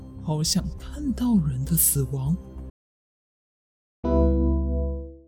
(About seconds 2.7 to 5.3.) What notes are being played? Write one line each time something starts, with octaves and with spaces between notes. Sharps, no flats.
C#2 G3 B3 E4 B4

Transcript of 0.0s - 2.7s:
好想看到人的死亡，